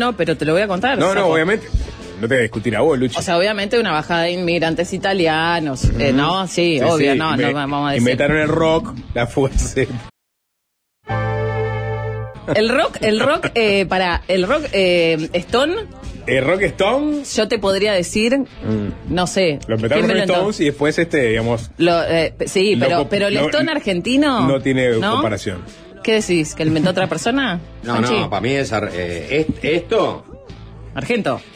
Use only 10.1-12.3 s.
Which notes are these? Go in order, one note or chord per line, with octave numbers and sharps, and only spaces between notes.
A#1 A2 A4 C5 D5 G5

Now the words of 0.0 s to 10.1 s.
no, pero te lo voy a contar. no no obviamente no te voy a discutir a vos Luchi O sea, obviamente una bajada de inmigrantes italianos, eh, ¿no? Sí, Sí, obvio, sí, no, no vamos a decir. inventaron el rock la fugaceta